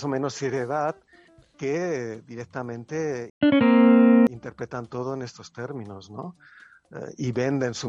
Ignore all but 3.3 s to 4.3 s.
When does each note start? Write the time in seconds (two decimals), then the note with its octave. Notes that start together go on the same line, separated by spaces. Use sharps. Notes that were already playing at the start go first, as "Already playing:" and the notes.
3.43 D4
3.52 C#4
3.61 A#3 C4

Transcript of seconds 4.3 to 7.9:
interpretan todo en estos términos, ¿no? Y venden su